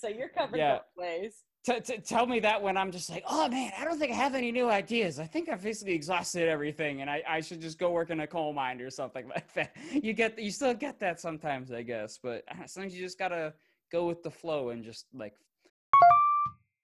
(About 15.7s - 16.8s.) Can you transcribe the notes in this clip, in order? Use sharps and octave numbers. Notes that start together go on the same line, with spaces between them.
C#6
F5
D6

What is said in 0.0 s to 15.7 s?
So you're covered Yeah. both ways. T- t- tell me that when I'm just like, oh man, I don't think I have any new ideas. I think I've basically exhausted everything, and I, I should just go work in a coal mine or something like that. You get, you still get that sometimes, I guess, but uh, sometimes you just gotta go with the flow and just like